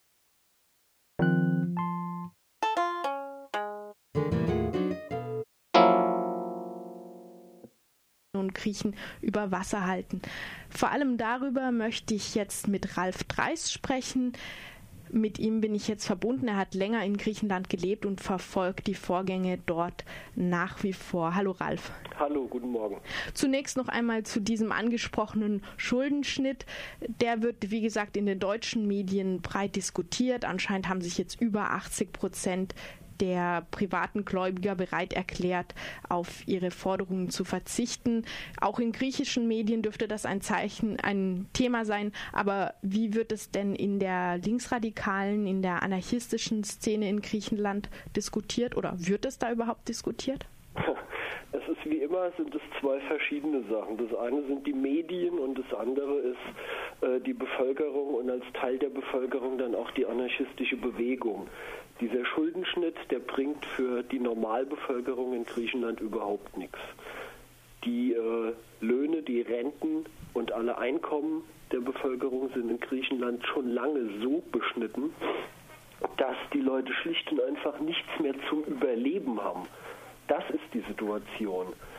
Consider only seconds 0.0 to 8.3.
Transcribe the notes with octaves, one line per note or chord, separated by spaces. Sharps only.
D#3 F3 C4 F#6
A5 C6
A4
F4
C#4
G#3
D3 D#3 G#3
A2 C3 E3 G3 A#3
D#2 A2 G#3 F4 G#4 F#5
F#3 A3 D4 D#4 F#4 C5
D#5
B2 A4 F5
F3 F#3 A#3 C#4 E4